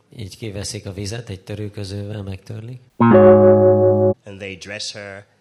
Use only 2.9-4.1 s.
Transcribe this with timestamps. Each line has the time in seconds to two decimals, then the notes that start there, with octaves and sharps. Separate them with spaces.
3.00 A#2
3.11 G#2 G#3 F#4 C#5